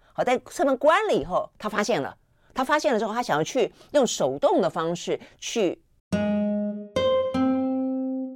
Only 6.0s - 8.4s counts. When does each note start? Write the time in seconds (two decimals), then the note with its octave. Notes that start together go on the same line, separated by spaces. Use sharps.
6.12 G#3
6.96 C5
7.34 C4